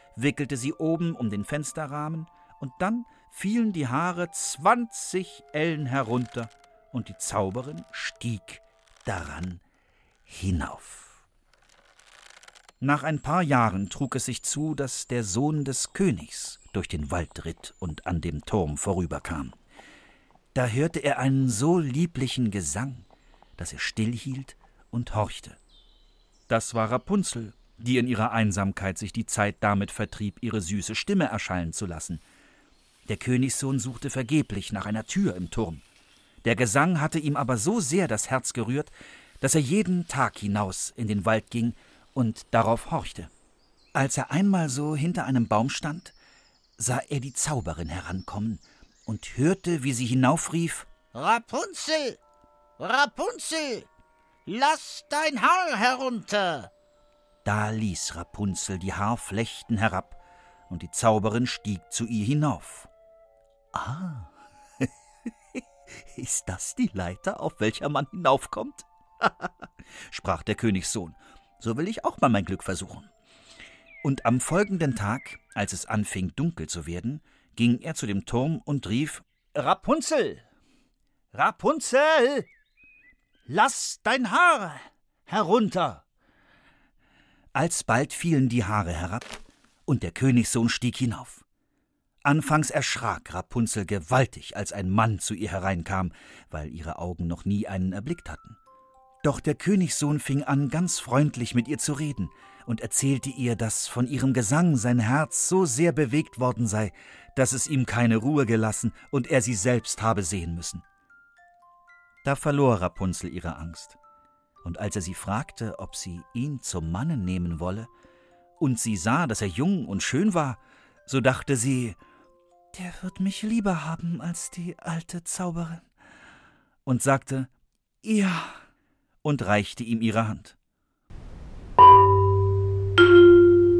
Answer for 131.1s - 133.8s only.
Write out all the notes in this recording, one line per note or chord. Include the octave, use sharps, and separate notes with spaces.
G2
F4